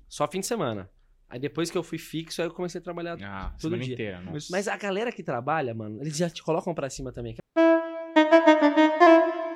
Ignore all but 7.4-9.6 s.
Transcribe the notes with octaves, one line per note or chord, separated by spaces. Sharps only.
E4
D#4
E4
D#4
D4
D#4
F4
E4